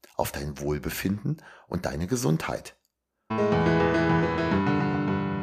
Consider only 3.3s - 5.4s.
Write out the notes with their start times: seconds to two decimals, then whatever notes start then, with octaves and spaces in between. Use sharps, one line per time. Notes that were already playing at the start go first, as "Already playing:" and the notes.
Already playing: A2
3.38 G#3
3.52 E2
3.66 E3
3.80 E2
3.94 E3
4.10 E2
4.23 E3
4.38 E3
4.51 G2
4.66 D3
4.80 D3
4.94 D3
5.08 G2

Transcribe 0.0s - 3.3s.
auf dein Wohlbefinden und deine Gesundheit.